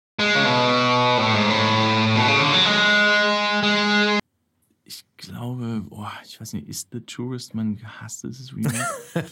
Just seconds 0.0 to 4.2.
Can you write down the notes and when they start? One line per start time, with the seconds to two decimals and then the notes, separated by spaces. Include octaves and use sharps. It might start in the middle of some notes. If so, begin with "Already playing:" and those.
0.19 G#3
0.35 C#3
0.44 B2
1.18 A2
1.34 G#2
1.50 A2
2.16 B2
2.28 C#3
2.40 D3
2.53 F#3
2.65 G#3
3.63 G#3